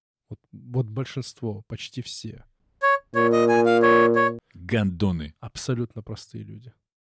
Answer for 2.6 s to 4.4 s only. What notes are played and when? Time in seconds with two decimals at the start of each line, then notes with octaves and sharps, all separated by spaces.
2.83 C#5
3.15 A#2 C#5
3.33 D#5
3.49 G#5
3.66 F5
3.82 C#5
4.16 C#5